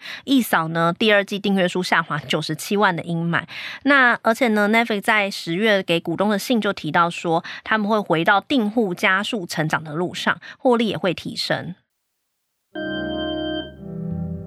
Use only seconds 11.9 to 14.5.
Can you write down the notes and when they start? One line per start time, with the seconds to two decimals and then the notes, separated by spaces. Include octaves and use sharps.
12.75 D2 C#3 G3 D#4 F4 G6
13.77 B2 E3 G3
14.11 F2